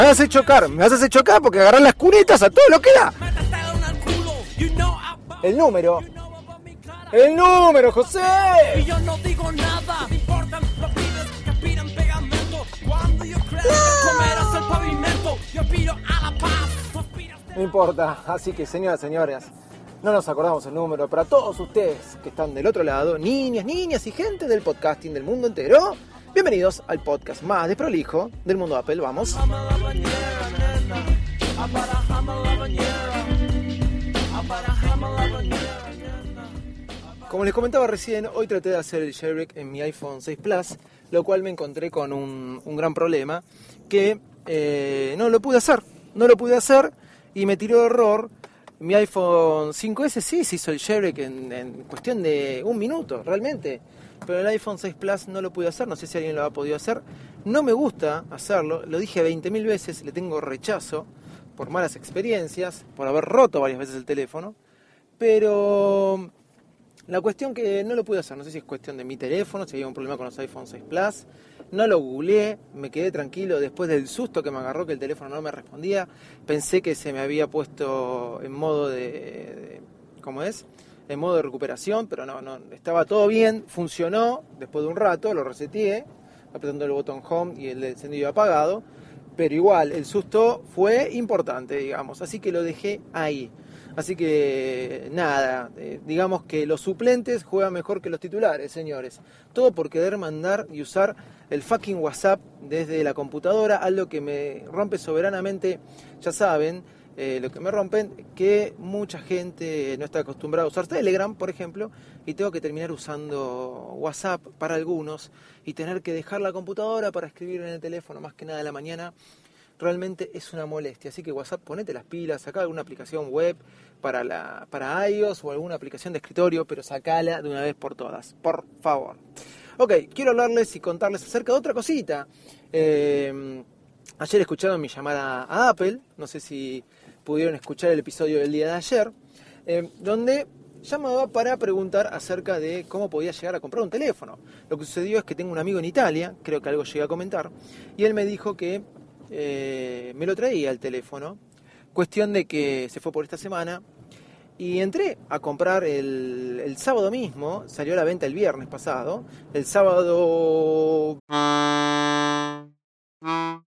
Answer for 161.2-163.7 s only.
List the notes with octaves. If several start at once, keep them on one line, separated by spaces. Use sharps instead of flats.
D3
E3